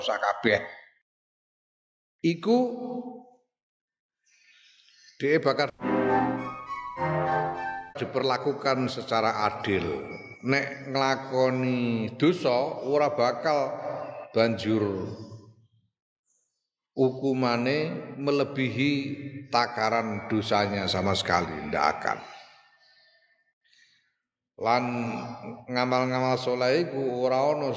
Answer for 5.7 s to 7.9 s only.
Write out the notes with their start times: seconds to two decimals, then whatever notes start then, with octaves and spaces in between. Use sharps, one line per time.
5.79 E2 B2 G3 C4 D#4
6.07 G5 A5
6.37 C#6 D#6
6.66 B5 C#6
6.95 F2 C3 D#3 A#5 C6
7.24 G5 A5
7.54 G5 A5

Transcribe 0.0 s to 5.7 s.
usah kabeh iku dia bakal